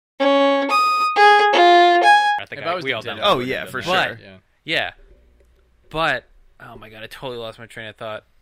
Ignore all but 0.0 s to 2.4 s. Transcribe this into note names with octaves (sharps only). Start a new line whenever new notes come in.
C#4
D#6
G#4
F4
G#5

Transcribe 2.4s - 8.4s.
I think I, I was we all Nintendo, done. I Oh, yeah, for done that. sure. Yeah. Yeah, but oh my god, I totally lost my train of thought.